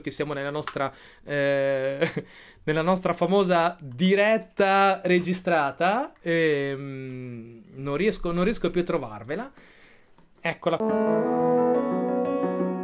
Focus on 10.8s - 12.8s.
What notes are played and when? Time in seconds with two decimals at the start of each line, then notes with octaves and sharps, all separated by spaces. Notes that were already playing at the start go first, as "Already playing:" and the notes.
Already playing: A3
10.89 G#3
11.07 E3
11.23 E3 B3
11.40 E3
11.58 A4
11.74 B3 C#4
11.91 F#3
12.09 C#4
12.25 B3 C#4
12.43 F#3
12.60 F#3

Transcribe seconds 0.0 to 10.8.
che siamo nella nostra, eh, nella nostra famosa diretta registrata, ehm, non, riesco, non riesco più a trovarvela. Eccola